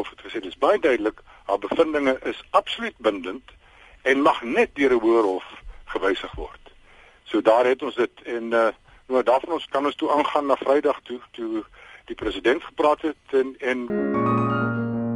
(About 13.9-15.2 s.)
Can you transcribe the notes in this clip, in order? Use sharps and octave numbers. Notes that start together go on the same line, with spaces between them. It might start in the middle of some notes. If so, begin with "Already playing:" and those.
Already playing: G#3 F4
C#4
A#2 C#6
D#6
G#3
D#6
A#2 F6
A#3
A#3
A#2